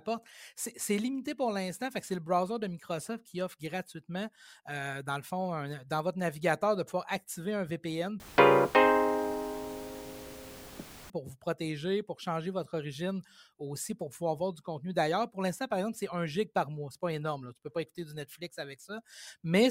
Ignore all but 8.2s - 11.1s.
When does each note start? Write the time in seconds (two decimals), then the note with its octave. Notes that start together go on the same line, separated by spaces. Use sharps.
8.38 C#3 G3 F4 G#4 A#4 B4
8.75 C4 D#4 G#4 C5